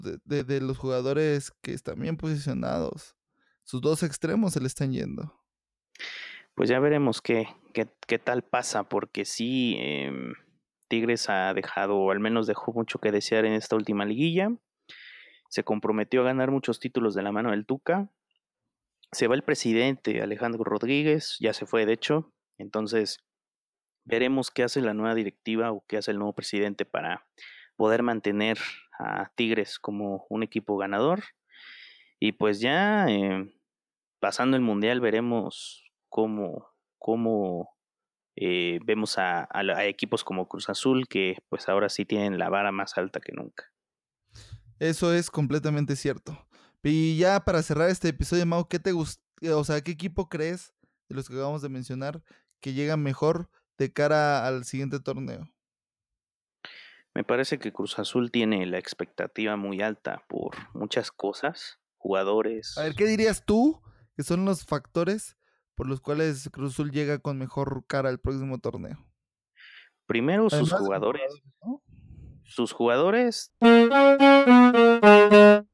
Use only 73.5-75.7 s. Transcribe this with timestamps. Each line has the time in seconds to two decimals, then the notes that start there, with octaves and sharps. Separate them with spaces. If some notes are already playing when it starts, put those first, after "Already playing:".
73.62 A#3
73.91 C#4
74.19 C#4
74.47 B3
74.74 A#3
75.03 G#3
75.31 G#3